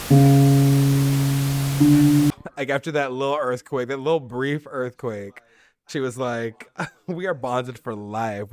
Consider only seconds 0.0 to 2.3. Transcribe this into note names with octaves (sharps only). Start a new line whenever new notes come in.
C#3
D3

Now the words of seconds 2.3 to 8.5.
like after that little earthquake, that little brief earthquake. She was like, "We are bonded for life.